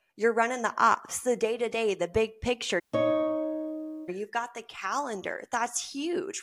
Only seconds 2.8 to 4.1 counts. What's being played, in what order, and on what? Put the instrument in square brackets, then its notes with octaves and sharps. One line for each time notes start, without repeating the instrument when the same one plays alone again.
[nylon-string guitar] D#4 C#5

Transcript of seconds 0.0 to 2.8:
You're running the ops, the day to day, the big picture.